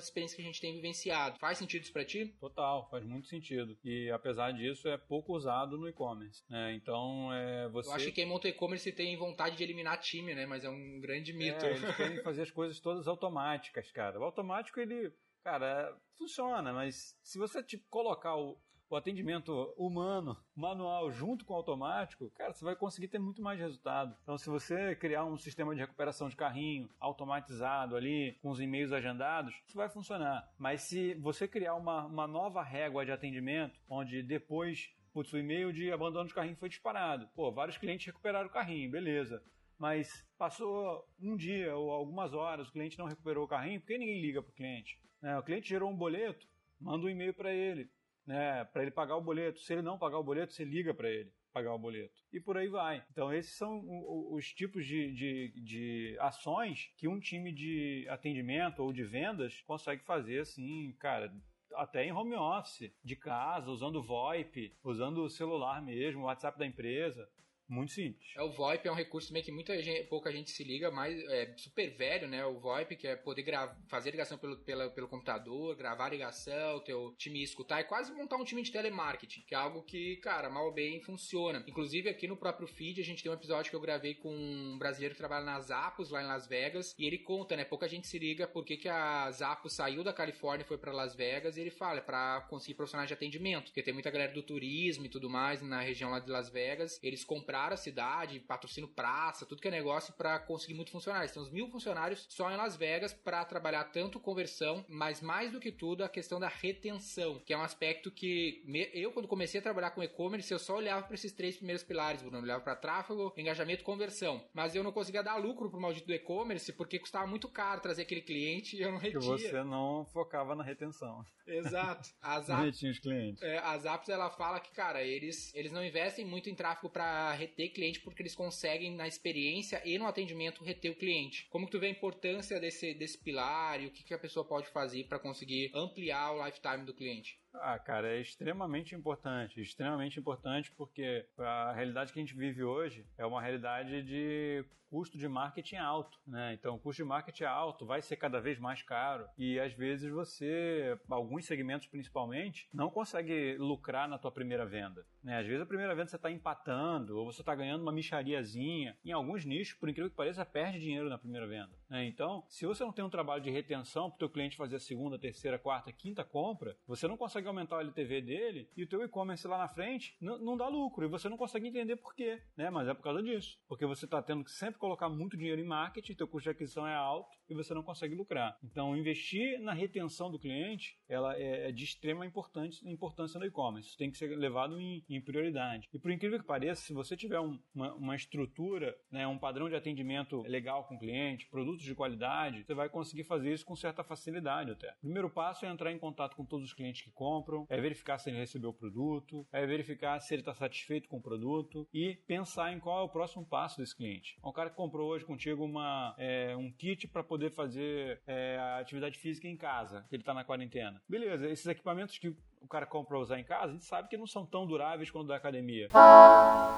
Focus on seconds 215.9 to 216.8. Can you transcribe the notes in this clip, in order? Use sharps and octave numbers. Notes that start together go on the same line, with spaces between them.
A3 C#4 E4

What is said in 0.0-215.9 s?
experiências que a gente tem vivenciado. Faz sentido isso para ti? Total, faz muito sentido. E apesar disso, é pouco usado no e-commerce. Né? Então, é, você. Eu acho que quem monta e-commerce tem vontade de eliminar time, né? Mas é um grande mito. É, eles querem fazer as coisas todas automáticas, cara. O automático, ele. Cara, funciona, mas se você tipo, colocar o, o atendimento humano, manual, junto com o automático, cara, você vai conseguir ter muito mais resultado. Então, se você criar um sistema de recuperação de carrinho automatizado ali, com os e-mails agendados, isso vai funcionar. Mas se você criar uma, uma nova régua de atendimento, onde depois putz, o e-mail de abandono de carrinho foi disparado. Pô, vários clientes recuperaram o carrinho, beleza. Mas passou um dia ou algumas horas, o cliente não recuperou o carrinho, porque ninguém liga para o cliente. Né? O cliente gerou um boleto, manda um e-mail para ele né, para ele pagar o boleto. Se ele não pagar o boleto, você liga para ele pagar o boleto. E por aí vai. Então, esses são os tipos de, de, de, ações que um time de atendimento ou de vendas consegue fazer, assim, cara. Até em home office, de casa, usando VoIP, usando o celular mesmo, o WhatsApp da empresa. Muito simples. É, o VoIP é um recurso também que muita gente, pouca gente se liga, mas é super velho, né? O VoIP, que é poder fazer ligação pelo, pela, pelo computador, gravar ligação, o teu time escutar, é quase montar um time de telemarketing, que é algo que, cara, mal ou bem funciona. Inclusive, aqui no próprio feed, a gente tem um episódio que eu gravei com um brasileiro que trabalha na Zappos, lá em Las Vegas, e ele conta, né? Pouca gente se liga porque que a Zappos saiu da Califórnia e foi para Las Vegas, e ele fala, é pra conseguir profissionais de atendimento, porque tem muita galera do turismo e tudo mais na região lá de Las Vegas, eles compraram compraram a cidade, patrocínio praça, tudo que é negócio para conseguir muitos funcionários. Tem uns mil funcionários só em Las Vegas para trabalhar tanto conversão, mas mais do que tudo a questão da retenção, que é um aspecto que eu, quando comecei a trabalhar com e-commerce, eu só olhava para esses três primeiros pilares, Bruno. Eu olhava para tráfego, engajamento e conversão. Mas eu não conseguia dar lucro pro maldito do e-commerce porque custava muito caro trazer aquele cliente e eu não retia. Que você não focava na retenção. Exato. As apps, retinha os clientes. É, as apps, ela fala que, cara, eles, eles não investem muito em tráfego para reter cliente porque eles conseguem na experiência e no atendimento reter o cliente. Como que tu vê a importância desse, desse pilar e o que, que a pessoa pode fazer para conseguir ampliar o lifetime do cliente? Ah, cara, é extremamente importante. Extremamente importante porque a realidade que a gente vive hoje é uma realidade de custo de marketing alto, né? Então, o custo de marketing é alto, vai ser cada vez mais caro e às vezes você, alguns segmentos principalmente, não consegue lucrar na tua primeira venda, né? Às vezes a primeira venda você está empatando ou você está ganhando uma michariazinha. Em alguns nichos, por incrível que pareça, perde dinheiro na primeira venda, né? Então, se você não tem um trabalho de retenção para o teu cliente fazer a segunda, terceira, quarta, quinta compra, você não consegue consegue aumentar o LTV dele e o teu e-commerce lá na frente não dá lucro e você não consegue entender por quê, né? Mas é por causa disso. Porque você está tendo que sempre colocar muito dinheiro em marketing, teu custo de aquisição é alto e você não consegue lucrar. Então, investir na retenção do cliente, ela é, é de extrema importância no e-commerce. Tem que ser levado em, em, prioridade. E por incrível que pareça, se você tiver um, uma, uma estrutura, né, um padrão de atendimento legal com o cliente, produtos de qualidade, você vai conseguir fazer isso com certa facilidade até. O primeiro passo é entrar em contato com todos os clientes que compram compram, é verificar se ele recebeu o produto, é verificar se ele está satisfeito com o produto e pensar em qual é o próximo passo desse cliente. Um cara que comprou hoje contigo uma, é, um kit para poder fazer é, atividade física em casa, que ele está na quarentena. Beleza, esses equipamentos que o cara compra pra usar em casa, a gente sabe que não são tão duráveis quanto da academia.